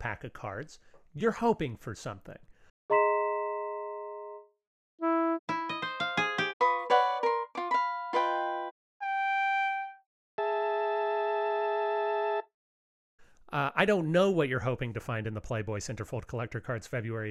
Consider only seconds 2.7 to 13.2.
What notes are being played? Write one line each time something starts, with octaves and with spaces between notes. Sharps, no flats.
G#4 D#5 A#5 C6 B6 E7
E4
E4
D#5
C5
F5
G#4
G4
F4 B4 C#6 D#6
B4 C#5 D5 F#5
A#4 C6
F4 D6
F5 B5
F4 B4 D#5 G5
G5
G#4 E5 A5